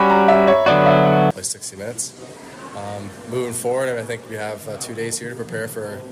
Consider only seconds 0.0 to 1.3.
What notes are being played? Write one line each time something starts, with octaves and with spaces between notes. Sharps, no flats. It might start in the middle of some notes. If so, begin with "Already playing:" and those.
Already playing: G3 C#4 F#4 B5
A#5
E5
C#5
D3 F#3 B3 F#4 D5
E5
F#5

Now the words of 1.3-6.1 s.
play 60 minutes. Um, moving forward, I think we have uh, two days here to prepare for a